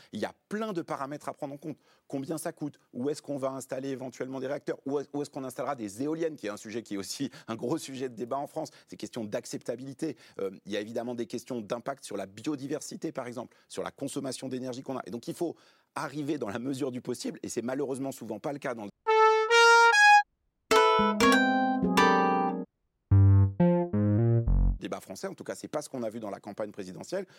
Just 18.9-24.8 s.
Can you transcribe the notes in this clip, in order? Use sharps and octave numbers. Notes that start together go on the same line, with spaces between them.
A4
A#4
G#5
A4 B4 E5
G#3
B3 C4 A#4 C#5
G5
F#3 G#4
D4 G4 A4 A#4 B5
G2
F3
G#2
A#2
F#1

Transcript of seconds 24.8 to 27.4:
débat français, en tout cas c'est pas ce qu'on a vu dans la campagne présidentielle,